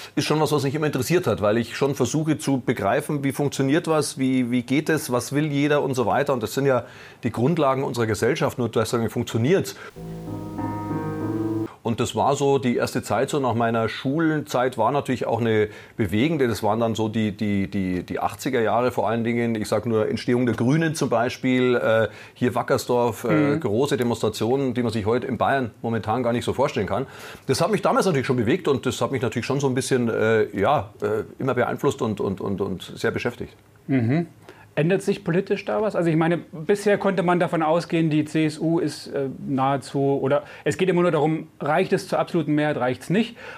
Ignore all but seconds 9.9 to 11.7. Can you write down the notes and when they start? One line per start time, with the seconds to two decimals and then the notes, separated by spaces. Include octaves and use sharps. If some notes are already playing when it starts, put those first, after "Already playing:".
9.96 A1
10.27 G#2
10.58 G#2
10.90 D#3
11.21 A2